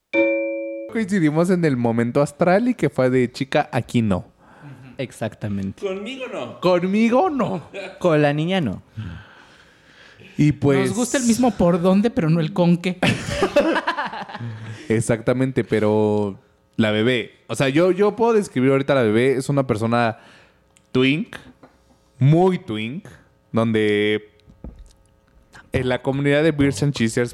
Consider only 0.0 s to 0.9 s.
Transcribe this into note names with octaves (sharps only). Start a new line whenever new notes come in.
E4 C#5 D7